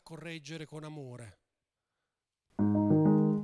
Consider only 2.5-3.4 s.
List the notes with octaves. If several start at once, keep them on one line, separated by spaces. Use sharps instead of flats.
G#2
D#4
D#3
G#3